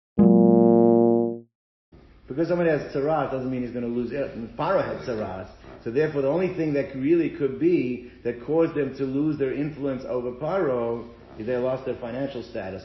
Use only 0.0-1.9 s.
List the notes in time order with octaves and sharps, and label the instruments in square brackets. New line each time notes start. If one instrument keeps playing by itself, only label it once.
[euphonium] A#2 [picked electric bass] F#3 G#3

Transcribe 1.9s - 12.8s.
because somebody has tzarat doesn't mean he's going to lose it. Paro had tzarat. So therefore the only thing that really could be that caused them to lose their influence over Paro is they lost their financial status.